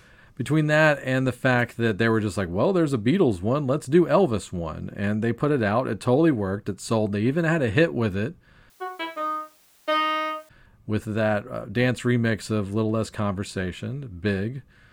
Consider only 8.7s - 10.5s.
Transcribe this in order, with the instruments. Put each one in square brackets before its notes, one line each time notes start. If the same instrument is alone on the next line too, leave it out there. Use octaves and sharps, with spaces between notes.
[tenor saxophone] F#4
E4
D#4
D#4